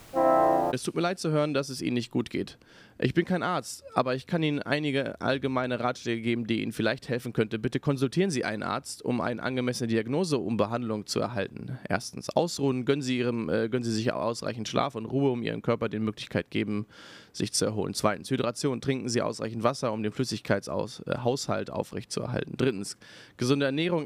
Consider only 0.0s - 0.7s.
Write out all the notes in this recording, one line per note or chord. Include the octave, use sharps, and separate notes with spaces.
F2 D3 F3 C4 E4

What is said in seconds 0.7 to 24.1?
es tut mir leid zu hören, dass es Ihnen nicht gut geht. Ich bin kein Arzt, aber ich kann Ihnen einige allgemeine Ratschläge geben, die Ihnen vielleicht helfen könnte. Bitte konsultieren Sie einen Arzt, um eine angemessene Diagnose um Behandlung zu erhalten. Erstens, ausruhen, gönnen Sie, ihrem, äh, gönnen Sie sich ausreichend Schlaf und Ruhe, um Ihrem Körper die Möglichkeit geben, sich zu erholen. Zweitens, Hydration, trinken Sie ausreichend Wasser, um den Flüssigkeitshaushalt aufrechtzuerhalten. Drittens, gesunde Ernährung,